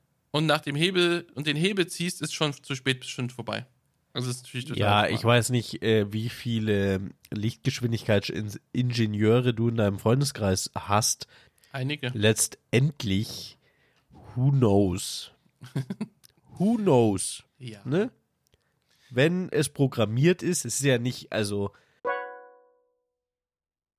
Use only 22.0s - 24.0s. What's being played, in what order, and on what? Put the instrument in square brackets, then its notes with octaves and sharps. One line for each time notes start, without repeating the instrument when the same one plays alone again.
[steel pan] B4 C#5 F#5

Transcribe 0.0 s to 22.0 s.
und nach dem Hebel und den Hebel ziehst, ist schon zu spät, ist schon vorbei. Also ist natürlich total Ja, smart. ich weiß nicht, äh, wie viele Lichtgeschwindigkeitsingenieure du in deinem Freundeskreis hast. Einige. Letztendlich, who knows? who knows? Ja. Ne? Wenn es programmiert ist, es ist ja nicht, also